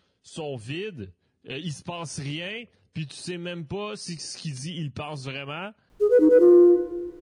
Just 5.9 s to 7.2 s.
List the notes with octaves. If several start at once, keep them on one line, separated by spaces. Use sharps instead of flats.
G#4
B4
D#4
B4
F4